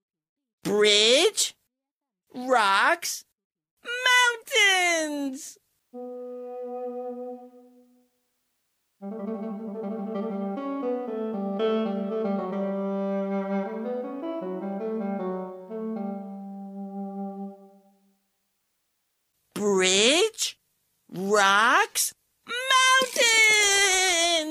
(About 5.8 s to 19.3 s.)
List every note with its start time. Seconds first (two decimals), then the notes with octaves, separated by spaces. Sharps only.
5.94 B3
9.02 G3
9.10 A3
9.19 G3
9.27 A3
9.34 G3
9.42 A3
9.50 G3
9.59 A3
9.67 G3
9.74 A3
9.83 G3
9.90 A3
9.98 G3
10.06 A3
10.14 G3
10.22 A3
10.30 G3
10.56 C#4
10.82 B3
11.07 A3
11.33 G3
11.59 A3
11.85 G3
12.10 A3
12.24 G3
12.38 F#3
12.52 G3
13.65 A3
13.84 B3
14.03 C#4
14.22 E4
14.41 F#3
14.61 G3
14.80 A3
14.99 G3
15.19 F#3
15.70 A3
15.96 G3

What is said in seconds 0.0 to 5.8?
Bridge, rocks, mountains.